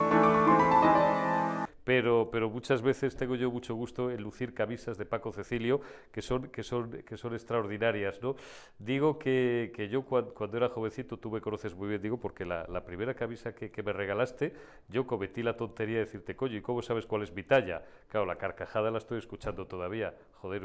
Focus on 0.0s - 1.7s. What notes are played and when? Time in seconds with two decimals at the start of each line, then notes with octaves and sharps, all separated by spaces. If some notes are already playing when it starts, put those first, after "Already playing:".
Already playing: E3 A3 D4 C#6
0.11 E3 A3 D4 C#6
0.23 D6
0.34 C#6
0.46 E3 G#3 C4 C6
0.59 B5
0.71 A5
0.82 E3 G#3 C4 D#5
0.95 D5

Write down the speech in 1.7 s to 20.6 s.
pero, pero muchas veces tengo yo mucho gusto en lucir camisas de Paco Cecilio, que son, que son, que son extraordinarias, ¿no? Digo que, que yo cuando, era jovencito, tú me conoces muy bien, digo, porque la, la primera camisa que, que, me regalaste, yo cometí la tontería de decirte, coño, ¿y cómo sabes cuál es mi talla? Claro, la carcajada la estoy escuchando todavía. Joder,